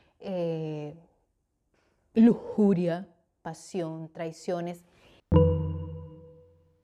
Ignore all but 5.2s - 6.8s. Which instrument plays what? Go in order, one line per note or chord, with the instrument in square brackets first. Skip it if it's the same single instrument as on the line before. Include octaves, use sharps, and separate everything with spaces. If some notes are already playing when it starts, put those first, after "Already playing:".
[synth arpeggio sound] F2 D#3 B4